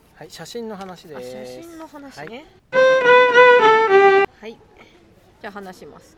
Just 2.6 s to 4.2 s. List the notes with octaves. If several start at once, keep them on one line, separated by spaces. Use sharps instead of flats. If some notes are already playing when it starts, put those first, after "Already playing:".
C5
B4
B4
A4
G4